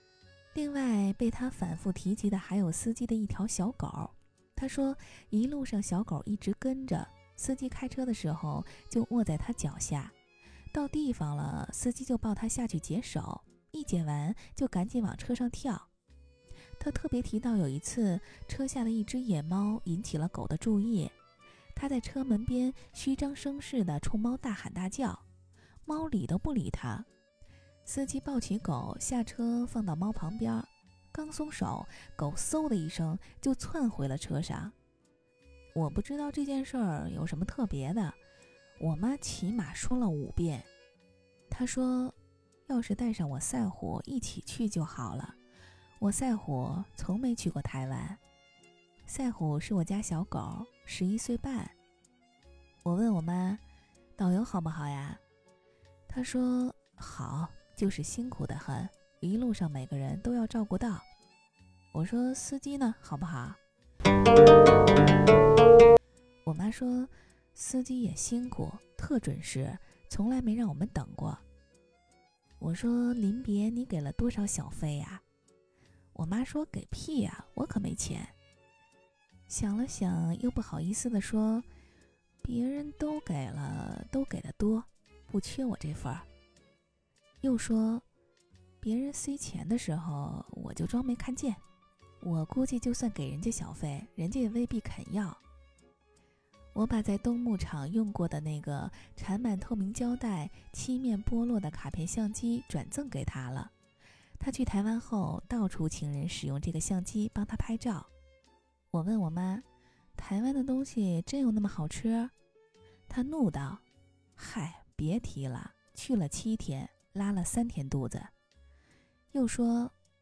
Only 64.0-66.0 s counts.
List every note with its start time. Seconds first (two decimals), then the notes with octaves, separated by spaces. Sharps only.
64.05 G2 G3
64.26 A#3
64.36 D3
64.47 D#4
64.66 G2 F#4
64.87 G3
64.96 D3
65.07 G3
65.27 A2 A3
65.57 A#3
65.79 A#3